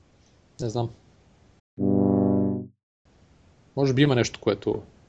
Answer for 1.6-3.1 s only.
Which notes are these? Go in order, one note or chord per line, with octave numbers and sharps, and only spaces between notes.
G2 B2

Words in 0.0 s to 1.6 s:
Не знам.